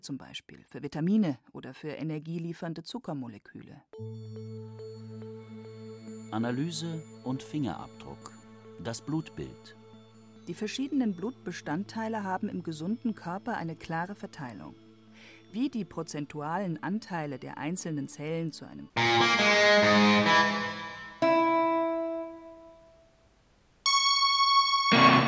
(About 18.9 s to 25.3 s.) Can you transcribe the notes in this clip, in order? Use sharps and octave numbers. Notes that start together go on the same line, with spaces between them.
A#2
A#3
G#3
G#2
E3
E4
C#6
C3 A#3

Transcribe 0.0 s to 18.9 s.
zum Beispiel, für Vitamine oder für energieliefernde Zuckermoleküle. Analyse und Fingerabdruck. Das Blutbild. Die verschiedenen Blutbestandteile haben im gesunden Körper eine klare Verteilung. Wie die prozentualen Anteile der einzelnen Zellen zu einem